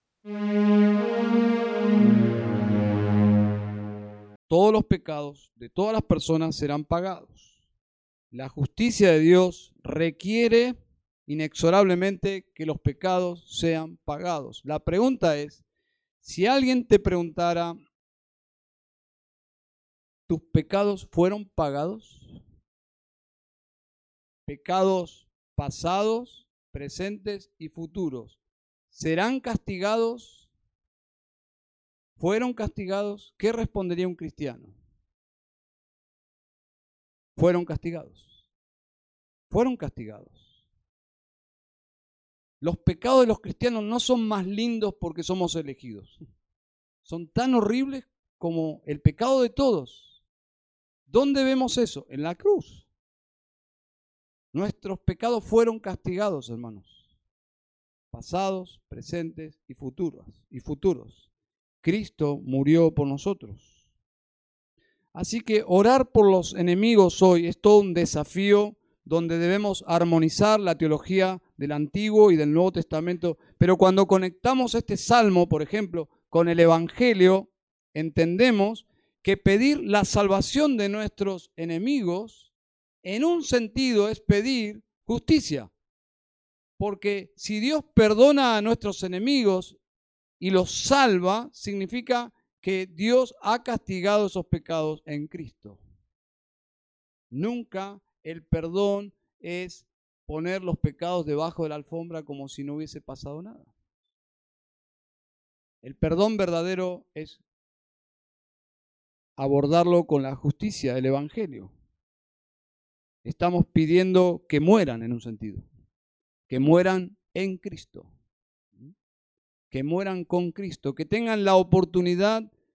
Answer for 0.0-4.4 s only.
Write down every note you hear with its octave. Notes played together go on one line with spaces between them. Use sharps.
G#3
A#3
A#3
G#3
A#2
G#2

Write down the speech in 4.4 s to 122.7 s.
todos los pecados de todas las personas serán pagados. La justicia de Dios requiere inexorablemente que los pecados sean pagados. La pregunta es, si alguien te preguntara, ¿tus pecados fueron pagados? Pecados pasados, presentes y futuros. ¿Serán castigados? ¿Fueron castigados? ¿Qué respondería un cristiano? Fueron castigados. Fueron castigados. Los pecados de los cristianos no son más lindos porque somos elegidos. Son tan horribles como el pecado de todos. ¿Dónde vemos eso? En la cruz. Nuestros pecados fueron castigados, hermanos. Pasados, presentes y futuros. Y futuros. Cristo murió por nosotros. Así que orar por los enemigos hoy es todo un desafío donde debemos armonizar la teología del Antiguo y del Nuevo Testamento, pero cuando conectamos este salmo, por ejemplo, con el Evangelio, entendemos que pedir la salvación de nuestros enemigos, en un sentido, es pedir justicia. Porque si Dios perdona a nuestros enemigos y los salva, significa que Dios ha castigado esos pecados en Cristo. Nunca el perdón es poner los pecados debajo de la alfombra como si no hubiese pasado nada. El perdón verdadero es abordarlo con la justicia del Evangelio. Estamos pidiendo que mueran en un sentido, que mueran en Cristo, que mueran con Cristo, que tengan la oportunidad